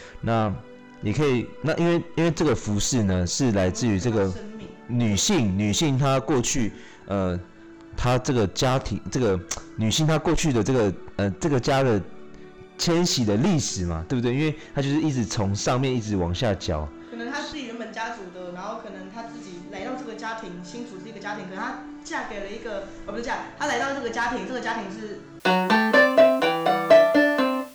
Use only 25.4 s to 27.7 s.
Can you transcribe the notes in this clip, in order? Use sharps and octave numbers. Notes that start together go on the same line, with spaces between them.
F#3 F#4
A3 G4
C4 D5
C4 E5
E3 G5
G3 F#5
D4 E5
D4
C4